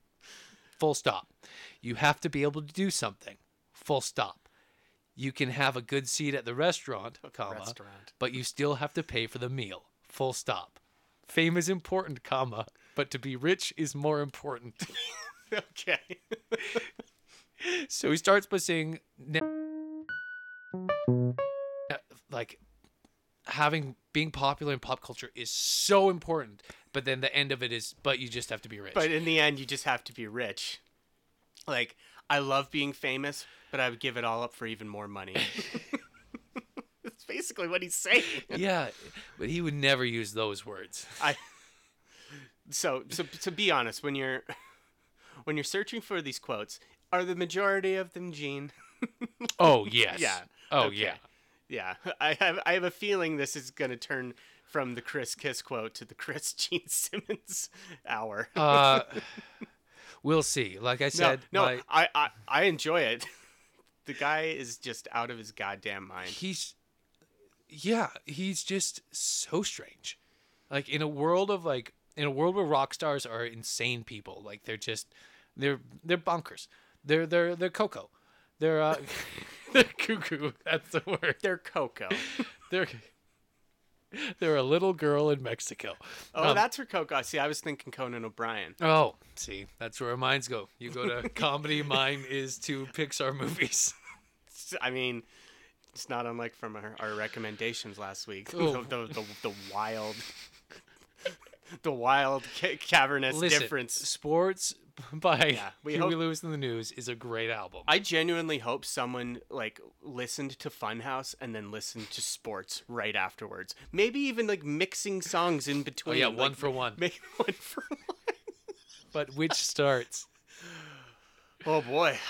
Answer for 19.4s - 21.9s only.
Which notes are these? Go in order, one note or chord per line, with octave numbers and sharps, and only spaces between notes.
D#4
F#6
F#3
D5
B2
C#5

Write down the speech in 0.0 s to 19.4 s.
full stop you have to be able to do something full stop you can have a good seat at the restaurant comma restaurant. but you still have to pay for the meal full stop fame is important comma but to be rich is more important okay. So he starts by saying,